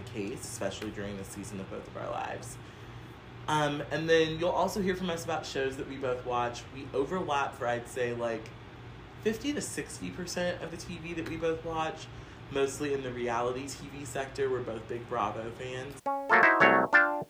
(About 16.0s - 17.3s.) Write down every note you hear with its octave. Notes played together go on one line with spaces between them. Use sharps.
C#4
F#3 A3 A#3 F4 A4
D#4 E4 F#4 C5 E5
C2 F#3 A3 C#5
D4 F4 F5 G5 A5